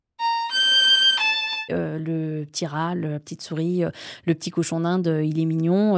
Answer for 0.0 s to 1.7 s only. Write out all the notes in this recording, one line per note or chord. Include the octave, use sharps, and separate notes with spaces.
A#5
G6
A5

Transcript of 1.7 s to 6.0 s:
le petit rat, la petite souris, le petit cochon d'Inde, il est mignon.